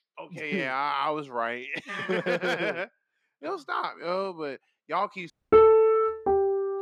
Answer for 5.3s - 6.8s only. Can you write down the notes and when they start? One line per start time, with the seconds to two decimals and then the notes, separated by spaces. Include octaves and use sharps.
5.52 A4
6.26 G4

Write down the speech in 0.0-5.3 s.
okay, yeah, I, I was right. yo, stop, yo. But y'all keep